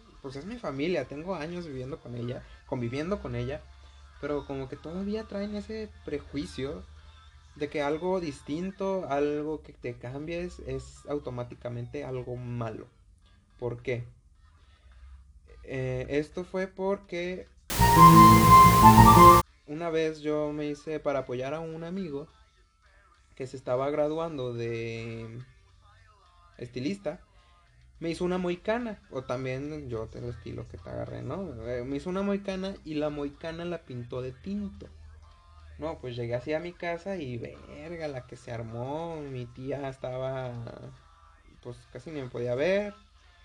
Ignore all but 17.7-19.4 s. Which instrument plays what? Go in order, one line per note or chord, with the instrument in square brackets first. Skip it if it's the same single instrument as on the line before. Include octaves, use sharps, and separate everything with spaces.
[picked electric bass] A#1 [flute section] A#5
[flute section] A#5
[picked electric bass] E3 [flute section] C6
[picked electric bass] A2 [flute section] C6
[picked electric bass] A#1
[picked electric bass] A#1 [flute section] C6
[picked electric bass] A#1
[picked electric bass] A2 [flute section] A5
[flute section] A#5
[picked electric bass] A#1
[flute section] D6
[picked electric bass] F3 [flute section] C6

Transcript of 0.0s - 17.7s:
pues es mi familia, tengo años viviendo con ella, conviviendo con ella, pero como que todavía traen ese prejuicio de que algo distinto, algo que te cambies, es automáticamente algo malo. ¿Por qué? Eh, esto fue porque